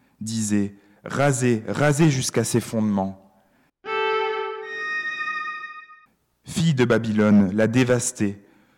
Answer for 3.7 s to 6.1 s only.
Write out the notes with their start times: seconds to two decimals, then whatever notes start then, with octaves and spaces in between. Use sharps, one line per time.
3.86 G4 A4
4.65 D#6 A#6